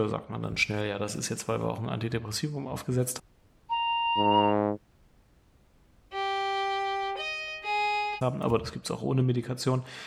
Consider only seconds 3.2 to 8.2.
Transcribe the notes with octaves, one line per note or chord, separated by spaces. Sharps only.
A#5
G#2
G4
D#5
G#4